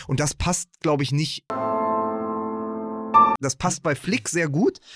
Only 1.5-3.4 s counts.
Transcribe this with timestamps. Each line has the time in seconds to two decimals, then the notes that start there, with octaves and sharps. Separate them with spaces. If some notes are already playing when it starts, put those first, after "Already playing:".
Already playing: A2 A3 C4 A5 C6 E6
3.14 A5 D6